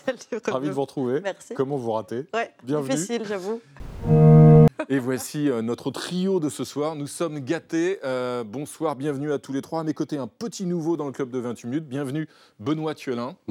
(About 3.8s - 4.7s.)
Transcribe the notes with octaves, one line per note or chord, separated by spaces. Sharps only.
D#3 A#3